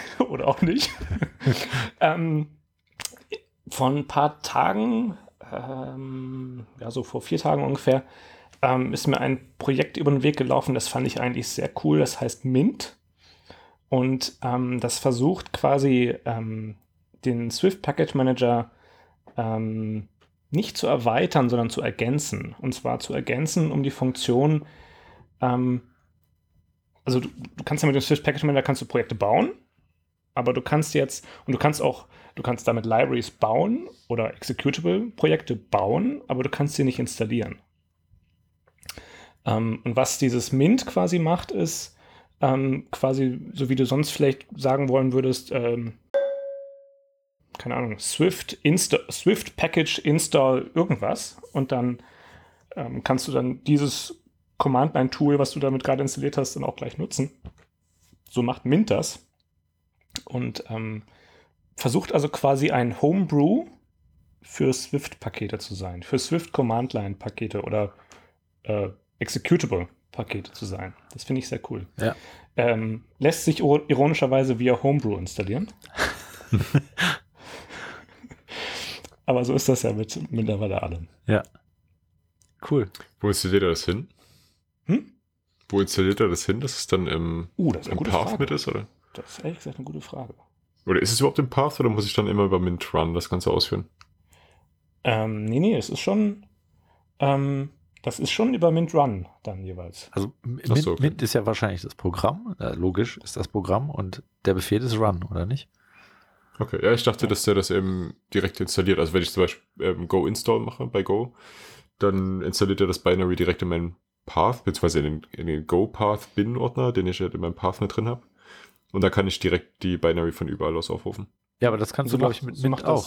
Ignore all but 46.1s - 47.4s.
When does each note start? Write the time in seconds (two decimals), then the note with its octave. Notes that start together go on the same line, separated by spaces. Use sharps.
46.14 C#5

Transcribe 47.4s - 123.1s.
keine Ahnung, Swift, Insta Swift Package Install irgendwas und dann ähm, kannst du dann dieses Command-Line-Tool, was du damit gerade installiert hast, dann auch gleich nutzen. So macht Mint das und ähm, versucht also quasi ein Homebrew für Swift-Pakete zu sein, für Swift Command-Line-Pakete oder äh, Executable-Pakete zu sein. Das finde ich sehr cool. Ja. Ähm, lässt sich ironischerweise via Homebrew installieren. Aber so ist das ja mit mittlerweile allem. Ja. Cool. Wo installiert er das hin? Hm? Wo installiert er das hin, dass es dann im, uh, das im Path Frage. mit ist? Oder? Das ist ehrlich gesagt eine gute Frage. Oder ist es überhaupt im Path oder muss ich dann immer über Mint Run das Ganze ausführen? Ähm, nee, nee, es ist schon, ähm, das ist schon über Mint Run dann jeweils. Also Mint, so, okay. Mint ist ja wahrscheinlich das Programm, äh, logisch ist das Programm und der Befehl ist Run, oder nicht? Okay, ja, ich dachte, dass der das eben direkt installiert. Also wenn ich zum Beispiel ähm, Go Install mache bei Go, dann installiert er das Binary direkt in meinen Path, beziehungsweise in den, in den Go Path Bin-Ordner, den ich halt in meinem Path mit drin habe. Und da kann ich direkt die Binary von überall aus aufrufen. Ja, aber das kannst so du, glaube ich, mit, so mit macht auch.